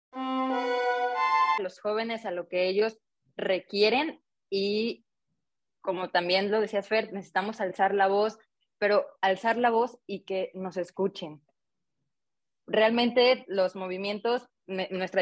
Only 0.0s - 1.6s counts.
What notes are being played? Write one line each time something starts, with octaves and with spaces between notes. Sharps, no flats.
C4
B4 F#5
A5 C6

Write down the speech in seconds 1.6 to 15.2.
los jóvenes, a lo que ellos requieren y como también lo decías Fer, necesitamos alzar la voz, pero alzar la voz y que nos escuchen. Realmente los movimientos, nuestra